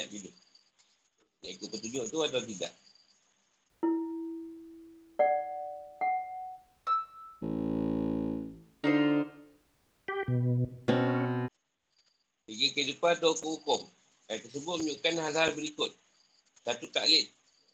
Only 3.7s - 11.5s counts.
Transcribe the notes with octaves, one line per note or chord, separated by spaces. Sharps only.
E4
D5 F#5
F#5
E6
A1
D3 D#4 F4 C5
G4
B2
B2 C4 C#4